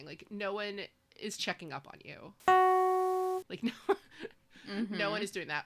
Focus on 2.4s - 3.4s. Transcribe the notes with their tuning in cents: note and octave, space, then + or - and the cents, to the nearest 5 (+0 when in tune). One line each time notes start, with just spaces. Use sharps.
F#4 +5